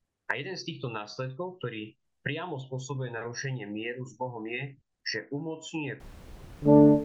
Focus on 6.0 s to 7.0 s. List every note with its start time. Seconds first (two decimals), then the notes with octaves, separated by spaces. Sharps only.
6.64 D3 A3 D4